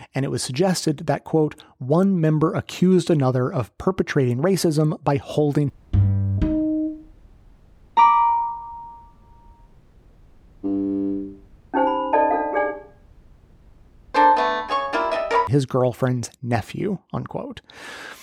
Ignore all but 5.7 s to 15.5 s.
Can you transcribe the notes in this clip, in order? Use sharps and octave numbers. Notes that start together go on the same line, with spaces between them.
G2
D#4
A#5 B5 D6
G2
C#4 D#4 G4 C5 G#5
B5
D#4 A4 D5 D#5 G5 A5
D4 A4 F5
G4 G#4 D5 G#5
A#3 D4 A4 C5
D3 A3 B3
C#3 G#4 C#5 C#6
G3 A#3 E4 F4
G3 D#4 D#5 E5
A#4 C#5 D5 B5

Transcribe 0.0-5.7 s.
And it was suggested that, quote, one member accused another of perpetrating racism by holding